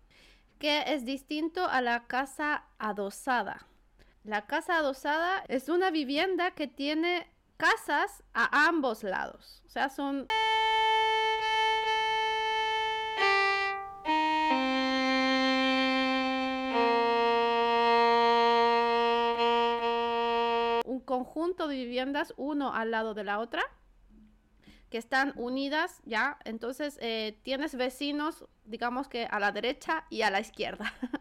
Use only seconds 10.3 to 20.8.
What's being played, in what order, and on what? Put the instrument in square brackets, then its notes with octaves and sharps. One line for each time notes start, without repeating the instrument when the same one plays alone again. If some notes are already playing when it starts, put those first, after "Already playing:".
Already playing: [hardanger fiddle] A4
A4
A4
G4
D#4
C4
A#3
A#3
A#3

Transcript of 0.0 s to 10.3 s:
que es distinto a la casa adosada. La casa adosada es una vivienda que tiene casas a ambos lados, o sea, son